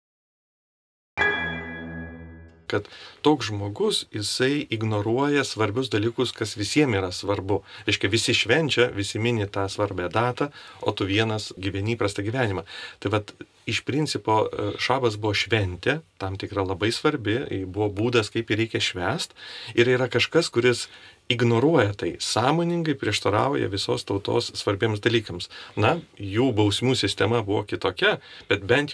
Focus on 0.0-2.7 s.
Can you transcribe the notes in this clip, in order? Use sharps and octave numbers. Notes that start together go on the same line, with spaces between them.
E2 G#6 B6 D7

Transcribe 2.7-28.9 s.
kad toks žmogus, jisai ignoruoja svarbius dalykus, kas visiems yra svarbu. Reiškia, visi švenčia, visi mini tą svarbę datą, o tu vienas gyveni įprastą gyvenimą. Tai vad, iš principo e, šabas buvo šventė, tam tikra labai svarbi, buvo būdas, kaip jį reikia švest ir yra kažkas, kuris ignoruoja tai, sąmoningai prieštarauja visos tautos svarbiems dalykams. Na, jų bausmių sistema buvo kitokia, bet bent